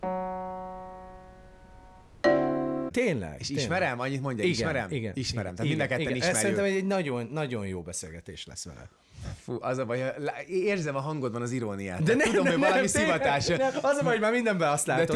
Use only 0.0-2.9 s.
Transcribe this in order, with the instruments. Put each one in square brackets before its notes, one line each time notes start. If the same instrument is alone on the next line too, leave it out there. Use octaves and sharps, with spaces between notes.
[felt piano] F#3
[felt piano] D3 [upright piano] C4 E4 F#4 [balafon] D5